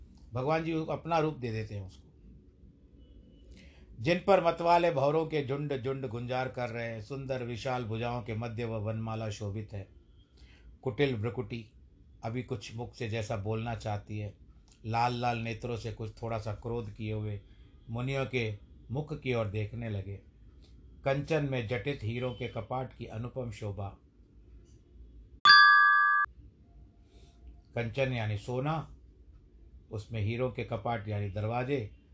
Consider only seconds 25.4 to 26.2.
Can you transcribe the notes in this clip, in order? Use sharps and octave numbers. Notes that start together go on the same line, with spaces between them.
D6 G6 G#6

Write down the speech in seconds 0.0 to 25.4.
भगवान जी अपना रूप दे देते हैं उसको। जिन पर मतवाले भौरों के झुंड झुंड गुंजार कर रहे हैं, सुंदर विशाल भुजाओं के मध्य व वनमाला शोभित है। कुटिल भ्रकुटी, अभी कुछ मुख से जैसा बोलना चाहती है। लाल लाल नेत्रों से कुछ थोड़ा सा क्रोध किए हुए मुनियों के मुख की ओर देखने लगे। कंचन में जटित हीरों के कपाट की अनुपम शोभा।